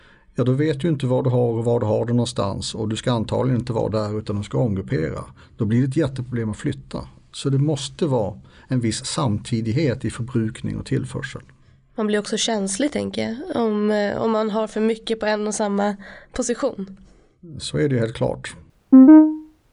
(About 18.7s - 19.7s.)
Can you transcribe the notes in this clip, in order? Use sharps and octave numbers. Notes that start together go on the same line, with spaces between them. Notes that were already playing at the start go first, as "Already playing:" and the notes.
C4
D#4